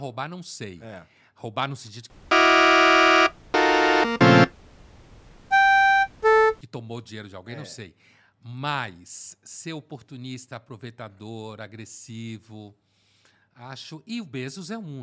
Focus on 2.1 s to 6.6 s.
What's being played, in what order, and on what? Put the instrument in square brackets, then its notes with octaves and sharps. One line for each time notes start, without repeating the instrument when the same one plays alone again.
[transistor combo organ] E4 F#4 D#5 D6 F6
D#4 F4 F#4 A4 A#4
A#3
A#2 C#3 F3 A3 C4 F4
[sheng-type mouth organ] G5
A4